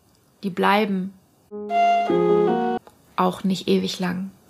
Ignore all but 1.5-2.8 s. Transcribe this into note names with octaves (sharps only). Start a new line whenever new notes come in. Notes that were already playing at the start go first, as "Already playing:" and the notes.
Already playing: G#3
F5
F3 G#4
G#3
A#3 F#4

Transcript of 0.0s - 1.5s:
die bleiben